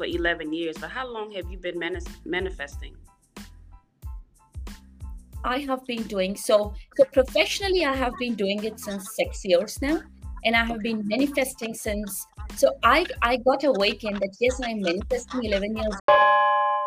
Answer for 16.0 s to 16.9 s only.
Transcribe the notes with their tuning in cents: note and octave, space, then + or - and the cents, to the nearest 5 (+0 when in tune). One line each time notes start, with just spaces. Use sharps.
D5 +0 G#5 +0 C6 +0